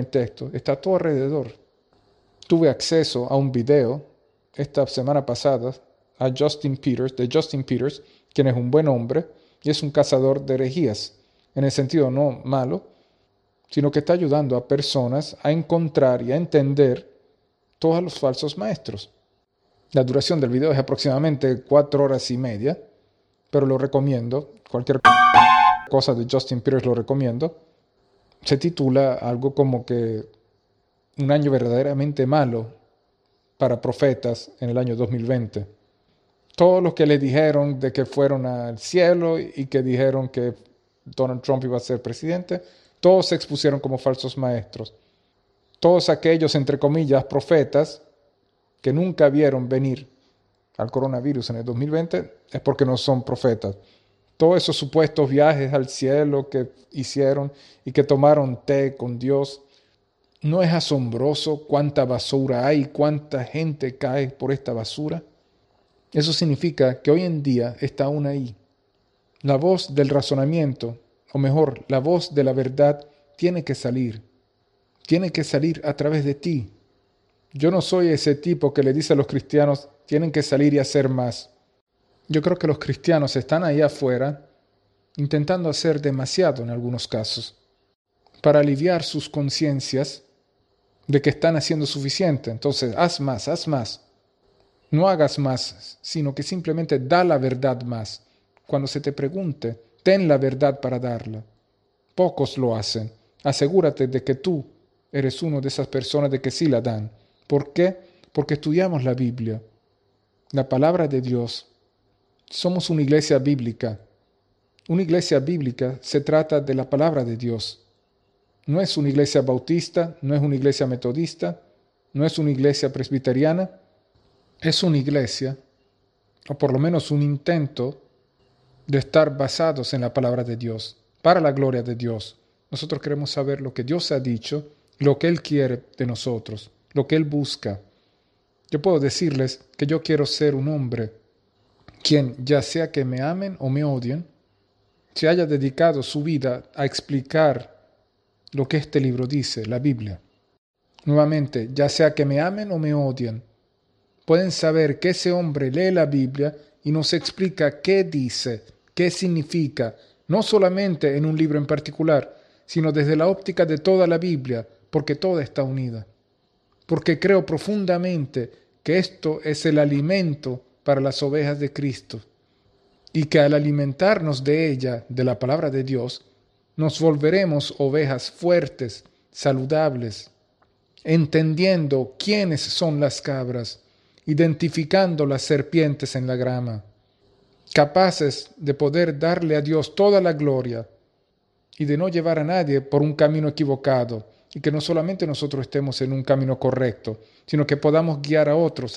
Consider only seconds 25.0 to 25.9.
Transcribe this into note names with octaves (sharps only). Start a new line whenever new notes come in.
F#5 C#6 D6 G6
F#5 G#5 A5 C6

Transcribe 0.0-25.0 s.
el texto, está todo alrededor. Tuve acceso a un video esta semana pasada a Justin Peters, de Justin Peters, quien es un buen hombre y es un cazador de herejías, en el sentido no malo, sino que está ayudando a personas a encontrar y a entender todos los falsos maestros. La duración del video es aproximadamente cuatro horas y media, pero lo recomiendo. Cualquier